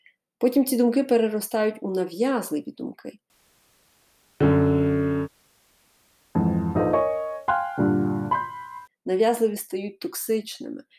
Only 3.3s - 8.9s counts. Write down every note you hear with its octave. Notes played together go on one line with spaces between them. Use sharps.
F#2 D3
F2 G#2 E3
A#1 D#4 F4 A4 B4 C5
A#4 C#5 D#5 G#5 C#6
F5 G5 G#5 C6 F6 F#6
G2 A#2 D3
B5 C6 G6